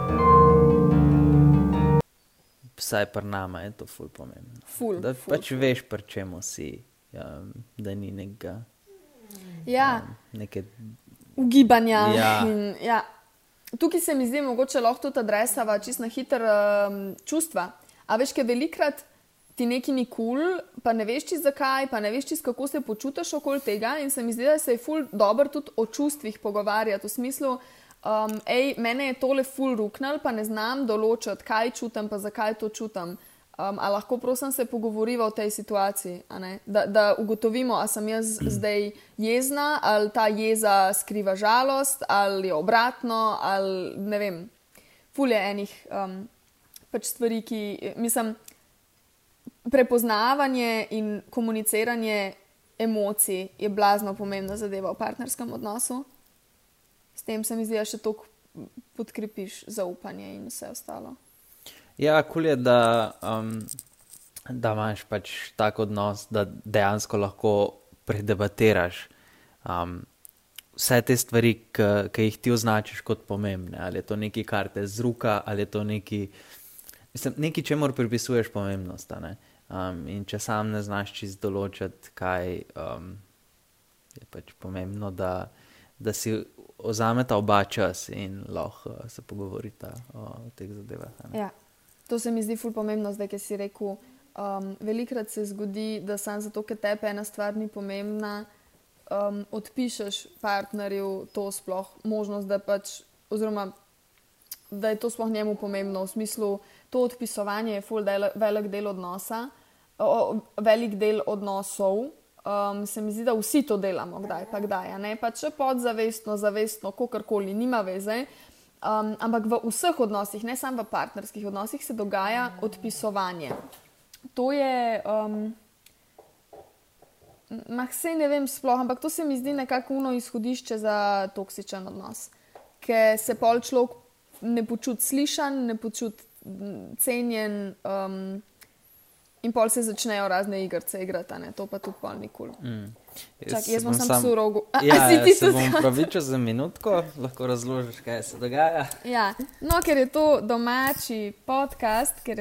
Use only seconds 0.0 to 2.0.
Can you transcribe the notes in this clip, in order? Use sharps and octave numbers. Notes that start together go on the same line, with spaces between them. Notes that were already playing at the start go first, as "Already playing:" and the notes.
Already playing: F1 D6
D#2
C6
D3
D3
G3
D2
D2
D3
G3
D#2 A#5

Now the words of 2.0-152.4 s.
vsaj pri nama je to ful pomembno. Ful, da ful, pač ful. veš, pri čemu si, um, da ni nekega. Ja. Um, neke... Ugibanja. Ja. In, ja. Tukaj se mi zdi, mogoče lahko tudi adresava čist na hiter um, čustva. A veš, ker velikrat ti neki ni kul, cool, pa ne veš čist zakaj, pa ne veš čist kako se počutiš okoli tega. In se mi zdi, da se je ful dobro tudi o čustvih pogovarjati v smislu. Um, ej, mene je tole ful ruknil, pa ne znam določiti, kaj čutim, pa zakaj to čutim. Um, ali lahko, prosim, se pogovoriva o tej situaciji, da, da ugotovimo, ali sem jaz zdaj jezna, ali ta jeza skriva žalost, ali je obratno, ali ne vem. Fulje enih um, pač stvari, ki mislim, prepoznavanje in komuniciranje emocij je blazno pomembna zadeva v partnerskem odnosu. S tem se mi zdi, da še toliko podkrepiš zaupanje in vse ostalo. Ja, kul je, da, um, da imaš pač tak odnos, da dejansko lahko predebatiraš um, vse te stvari, ki jih ti označiš kot pomembne. Ali je to nekaj, kar te zruka, ali je to nekaj, mislim, nekaj čemu pripisuješ pomembnost. Um, in če sam ne znaš čist določiti, kaj um, je pač pomembno, da, da si. Ozameta oba čas in lahko se pogovorita o teh zadevah. Ja. To se mi zdi ful pomembno, zdaj, ki si rekel. Um, velikrat se zgodi, da sam zato, ker tebi ena stvar ni pomembna, um, odpišeš partnerju to sploh možnost, da, pač, oziroma, da je to sploh njemu pomembno. V smislu, to odpisovanje je ful del, velik del odnosa, o, velik del odnosov. Um, se mi zdi, da vsi to delamo, kdaj pa kdaj. Ne pa če podzavestno, zavestno, kakorkoli, nima veze. Um, ampak v vseh odnosih, ne samo v partnerskih odnosih, se dogaja odpisovanje. To je, um, vse ne vem, sploh, ampak to se mi zdi nekako uno izhodišče za toksičen odnos, ker se pol človek ne počuti slišan, ne počuti cenjen. Um, In pol se začnejo razne igrice igrati, a ne? to pa tudi pol nikoli. Mm. Čak, jaz bom sem sam v rogu. A, Ja, a si ti jaz se bom pravičil za minutko, lahko razložiš, kaj se dogaja. Ja, no, ker je to domači podcast, ker